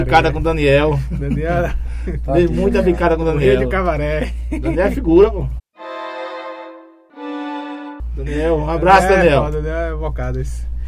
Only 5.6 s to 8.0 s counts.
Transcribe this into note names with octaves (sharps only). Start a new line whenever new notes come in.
E4 F#4 C5 D#5 A5
C#4 D4 B4 F#5 A5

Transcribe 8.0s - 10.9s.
Daniel, um abraço, Daniel. ó, Daniel é bocado esse.